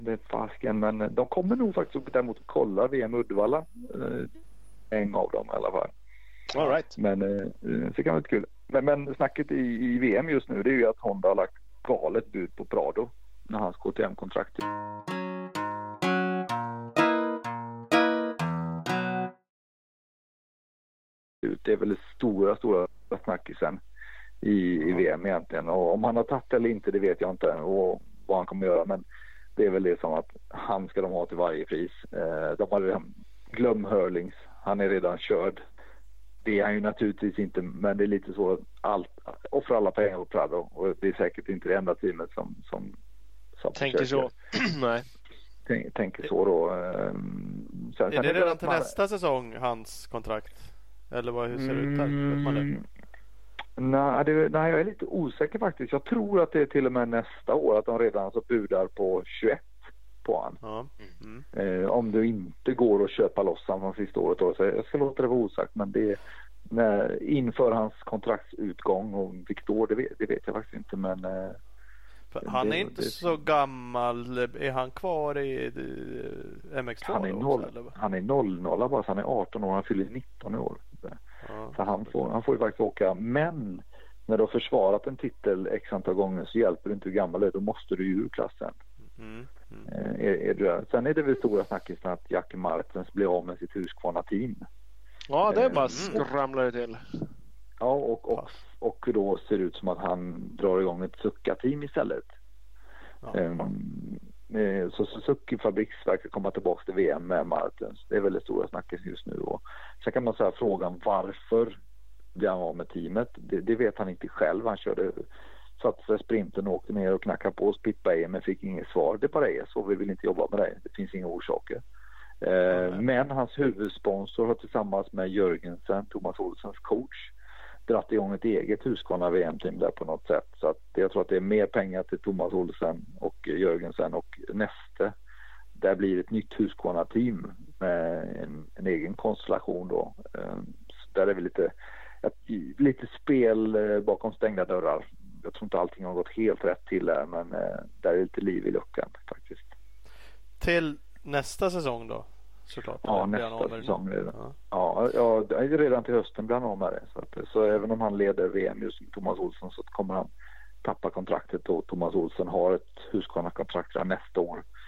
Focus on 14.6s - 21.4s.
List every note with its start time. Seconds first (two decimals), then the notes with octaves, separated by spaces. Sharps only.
14.61 G#2
15.08 F#3 C#4
15.55 G#2
16.02 F#3 C#4
16.49 A#2
16.96 A#3 E4 B4 D#5
17.44 A#2
17.92 A#3 E4 B4 D#5
18.39 E2
18.86 B2 F#3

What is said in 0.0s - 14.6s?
det är fasken. Men de kommer nog faktiskt däremot att kolla VM Uddevalla. Eh, en av dem i alla fall. All right. Men eh, så kan vara lite kul. Men, men snacket i, i VM just nu det är ju att Honda har lagt galet bud på Prado. När hans KTM-kontrakt